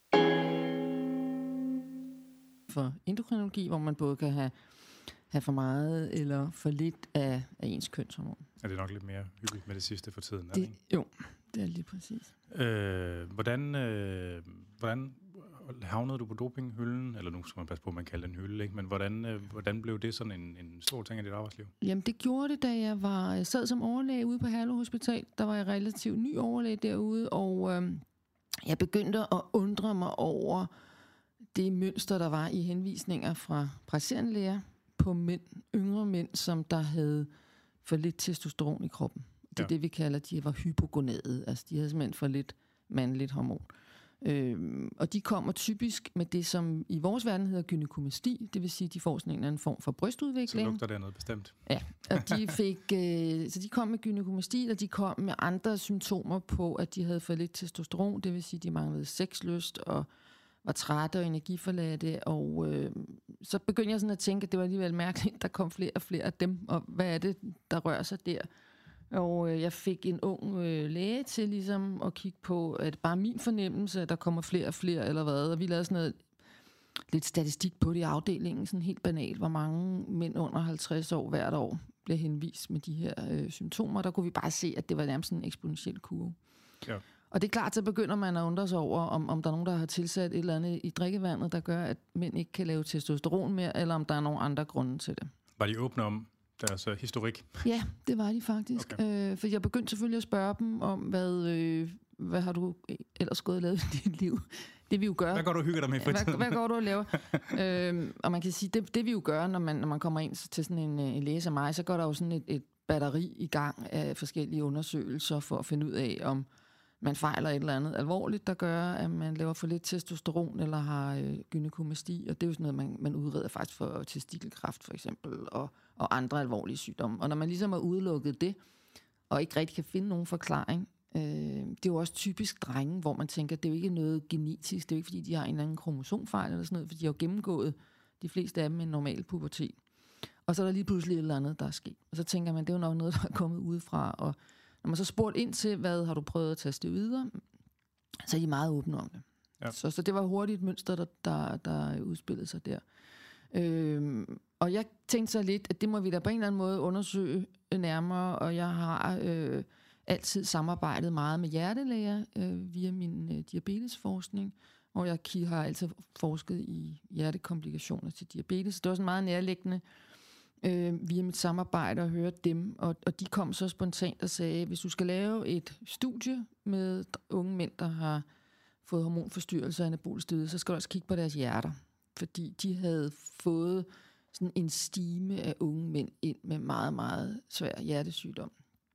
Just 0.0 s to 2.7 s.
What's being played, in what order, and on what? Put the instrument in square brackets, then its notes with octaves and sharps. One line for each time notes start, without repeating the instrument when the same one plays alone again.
[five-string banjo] E3 G#4 [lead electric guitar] C4 C#5